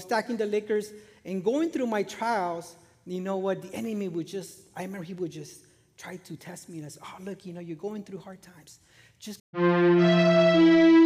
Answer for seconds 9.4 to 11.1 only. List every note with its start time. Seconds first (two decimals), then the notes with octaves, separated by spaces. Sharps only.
9.53 F3
9.96 E5
10.52 E4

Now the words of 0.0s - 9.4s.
stacking the liquors and going through my trials. You know what? The enemy would just, I remember he would just try to test me and I said, Oh, look, you know, you're going through hard times. Just